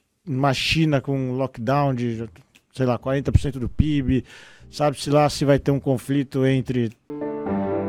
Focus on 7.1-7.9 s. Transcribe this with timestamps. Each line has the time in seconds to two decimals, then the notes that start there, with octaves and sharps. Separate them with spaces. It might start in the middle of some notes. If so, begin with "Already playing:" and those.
Already playing: D3
7.21 A3 D4
7.46 G2 G3
7.72 E3